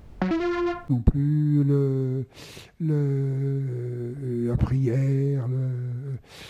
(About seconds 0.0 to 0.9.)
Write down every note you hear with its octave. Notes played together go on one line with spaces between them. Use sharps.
F#3
E4
F4